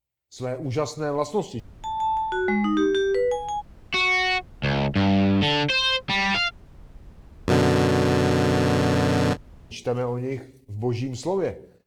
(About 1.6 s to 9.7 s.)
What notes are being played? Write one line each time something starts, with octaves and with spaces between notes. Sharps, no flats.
A5
A5
A5
F#4
G#3
D#4
G4
G4
B4
G#5
G#5
F#4
C#2
G2
D3
C5
G3
F5
F#2 B2 D3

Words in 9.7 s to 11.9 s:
Čteme o nich v Božím slově.